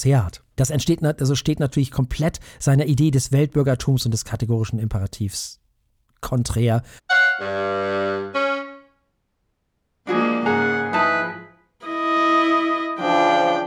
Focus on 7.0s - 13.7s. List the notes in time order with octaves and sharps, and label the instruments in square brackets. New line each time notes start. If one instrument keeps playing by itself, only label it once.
[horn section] C#5 F5 F#5
G2
C#4
[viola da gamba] F3 G#3 A#3 [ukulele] D4 F#4 G#4
[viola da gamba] G#2 C#3 [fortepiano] G#4 [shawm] F#5 [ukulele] A#5
[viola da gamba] F3 [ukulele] D#4 E4 A5 [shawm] B4
[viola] E4 D#5
[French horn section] C#3 E3 F3 [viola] D4 G5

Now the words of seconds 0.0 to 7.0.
her hat. Das entsteht, also steht natürlich komplett seiner Idee des Weltbürgertums und des kategorischen Imperativs konträr